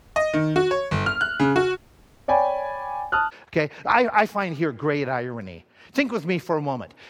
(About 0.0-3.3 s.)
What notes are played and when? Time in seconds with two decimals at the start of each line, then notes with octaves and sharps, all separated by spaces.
0.16 D#5
0.34 D#3
0.56 F#4
0.71 C#5
0.91 G1
1.06 F6
1.21 F#6
1.40 C#3
1.56 F#4
2.28 C#5 D5 G5 G#5 B5
3.12 A5 D#6 F6 F#6